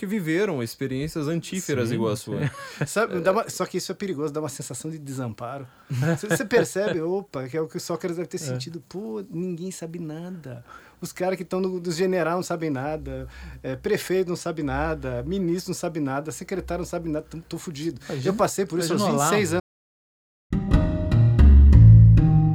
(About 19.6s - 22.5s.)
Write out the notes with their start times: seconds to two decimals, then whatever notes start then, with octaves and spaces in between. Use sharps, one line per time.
20.53 G3
20.71 F2 D#4
21.11 A#2
21.39 C#2
21.73 A1
22.17 D#3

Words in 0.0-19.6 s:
que viveram experiências antíferas Sim, igual a sua. Sabe, dá uma- só que isso é perigoso, dá uma sensação de desamparo. Você, percebe, opa, que é o que o Sócrates deve ter sentido. Pô, ninguém sabe nada. Os caras que estão dos general não sabem nada, é, prefeito não sabe nada, ministro não sabe nada, secretário não sabe nada, tô, tô fudido. Imagina- eu passei por isso aos imagina o 26 Olavo.